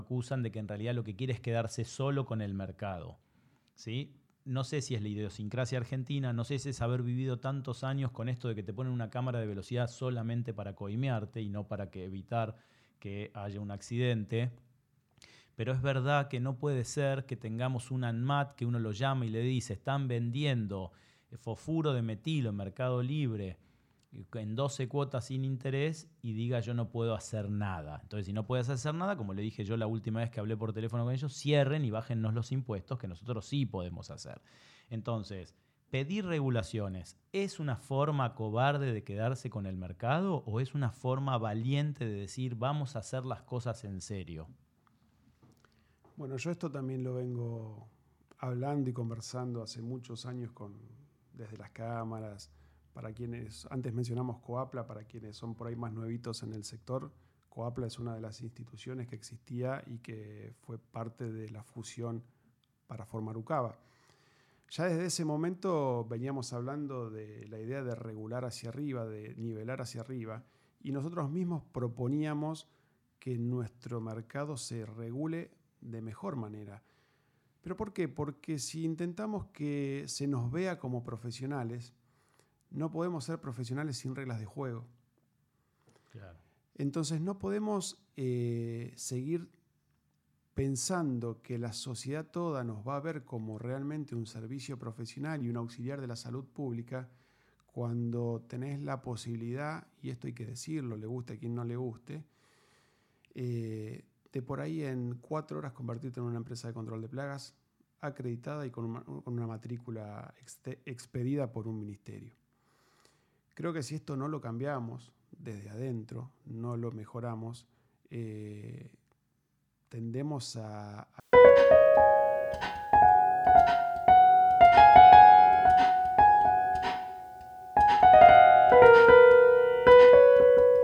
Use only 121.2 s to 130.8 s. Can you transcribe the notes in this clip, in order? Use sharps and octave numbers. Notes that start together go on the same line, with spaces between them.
B4
C#5
D#5
G#5
G#5
F#5
F#5
F5
F#5
F5
G#5
F#5
G#5
F#5
G#5
F#5
G#5
F#5
D#5
F5
F#5
B4
A#4
B4
B4
C#5
B4
B4